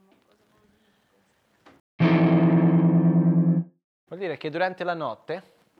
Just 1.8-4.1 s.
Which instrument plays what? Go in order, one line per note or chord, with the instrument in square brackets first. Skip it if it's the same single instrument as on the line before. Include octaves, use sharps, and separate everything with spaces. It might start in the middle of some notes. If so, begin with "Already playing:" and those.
[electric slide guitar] E3 F3 C4 D#4 E4 A4